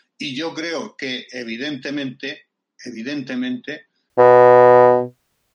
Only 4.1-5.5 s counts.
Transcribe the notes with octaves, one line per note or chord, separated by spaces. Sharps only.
B2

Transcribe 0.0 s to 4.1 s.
y yo creo que evidentemente, evidentemente,